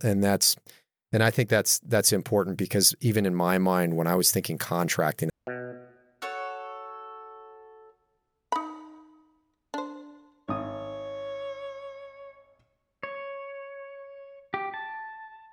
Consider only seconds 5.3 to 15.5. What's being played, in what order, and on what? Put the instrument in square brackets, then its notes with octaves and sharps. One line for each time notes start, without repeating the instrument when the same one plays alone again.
[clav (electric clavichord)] B2
[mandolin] F#4 A4 C#5
[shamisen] D#4 B5
D4 C5
[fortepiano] G#1 D#6 [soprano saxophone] C#5
[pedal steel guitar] C#5
G4
A5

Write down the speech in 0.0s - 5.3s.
and that's And I think that's that's important because even in my mind, when I was thinking contracting,